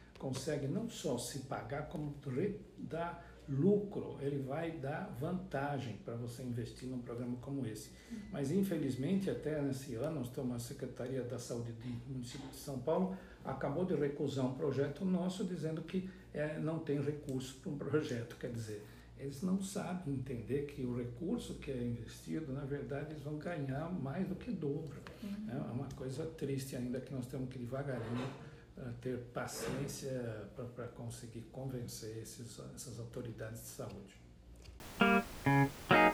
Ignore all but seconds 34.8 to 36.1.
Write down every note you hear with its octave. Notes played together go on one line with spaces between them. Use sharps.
G3 A#3
C#3
F#3 A#3 D#4 G#4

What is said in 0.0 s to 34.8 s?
consegue não só se pagar, como dar lucro, ele vai dar vantagem para você investir num programa como esse. Mas, infelizmente, até nesse ano, a Secretaria da Saúde do município de São Paulo acabou de recusar um projeto nosso dizendo que é, não tem recurso para um projeto. Quer dizer, eles não sabem entender que o recurso que é investido, na verdade, eles vão ganhar mais do que dobro. Uhum. É uma coisa triste ainda que nós temos que devagarinho ter paciência para conseguir convencer esses, essas autoridades de saúde.